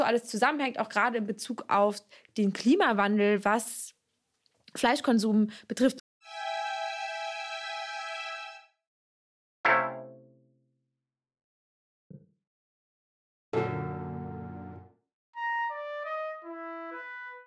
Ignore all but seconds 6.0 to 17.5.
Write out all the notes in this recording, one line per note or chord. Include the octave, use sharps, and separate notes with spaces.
E5 G5 G#5 E6
C3 A3 C#4 E4 F5
F#2 A#2 D3 A4
A#5
D5
D#5
E4
B4